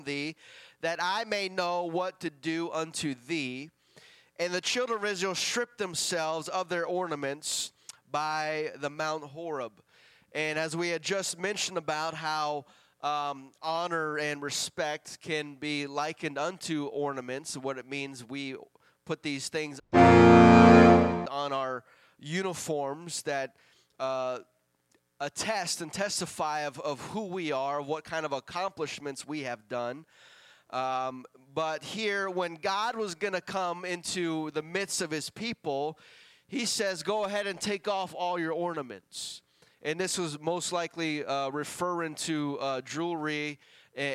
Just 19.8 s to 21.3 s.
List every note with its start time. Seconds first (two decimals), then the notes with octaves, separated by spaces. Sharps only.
19.94 F2 A#2